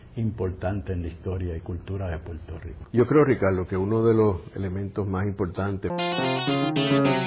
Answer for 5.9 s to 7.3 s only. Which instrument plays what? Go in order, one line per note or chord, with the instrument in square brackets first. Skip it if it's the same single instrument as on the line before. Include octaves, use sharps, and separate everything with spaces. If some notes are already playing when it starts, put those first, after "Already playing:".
Already playing: [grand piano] F3
[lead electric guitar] F4
F#4
[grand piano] C3
[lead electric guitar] F4
F#4
[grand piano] C#3 [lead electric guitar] F4
[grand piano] D#3
[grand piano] C#3 [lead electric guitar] A3
[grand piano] C#3
[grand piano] C3 [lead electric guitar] F#3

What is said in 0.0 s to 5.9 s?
importante en la historia y cultura de Puerto Rico. Yo creo, Ricardo, que uno de los elementos más importantes